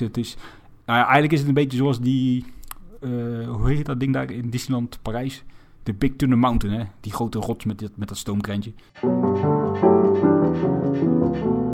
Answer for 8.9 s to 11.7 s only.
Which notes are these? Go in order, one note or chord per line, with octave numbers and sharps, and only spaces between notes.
B2 F#3
G2
D3 A3
G2
F#3 A3 E4 G4
G2
E3 G3 D4
E2
C#3 F#3
C#3
E3 B3
C#2
B2 A3